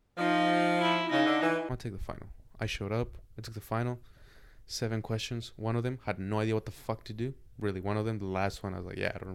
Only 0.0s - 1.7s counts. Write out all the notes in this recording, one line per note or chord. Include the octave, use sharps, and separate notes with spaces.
F3 D#4
E4
C#3 D#4
D3
E3